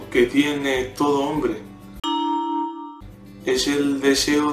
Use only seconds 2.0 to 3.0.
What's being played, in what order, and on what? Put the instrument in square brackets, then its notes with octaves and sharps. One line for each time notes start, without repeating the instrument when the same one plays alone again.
[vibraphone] D4 E4 A#5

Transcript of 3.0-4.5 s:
Es el deseo